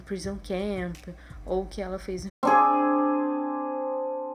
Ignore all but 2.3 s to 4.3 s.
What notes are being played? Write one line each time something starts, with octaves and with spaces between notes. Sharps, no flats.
C4 D4 G#4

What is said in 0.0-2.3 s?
Prison Camp, ou que ela fez em